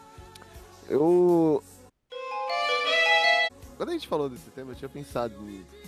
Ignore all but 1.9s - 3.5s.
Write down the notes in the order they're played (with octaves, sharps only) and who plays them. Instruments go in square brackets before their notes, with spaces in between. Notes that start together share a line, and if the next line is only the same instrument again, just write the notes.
[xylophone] B4 [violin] C5
[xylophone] G#5
[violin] D5 [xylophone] F5
[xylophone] B4
[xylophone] B4 [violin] E5
[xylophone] G#5
F5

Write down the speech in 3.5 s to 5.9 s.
Quando a gente falou desse tema, eu tinha pensado em